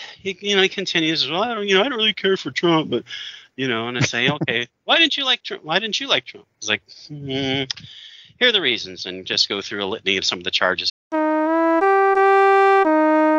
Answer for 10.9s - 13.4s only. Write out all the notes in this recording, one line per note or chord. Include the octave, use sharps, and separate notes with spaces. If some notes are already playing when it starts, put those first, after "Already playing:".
D#4
E4
G4
G4
D#4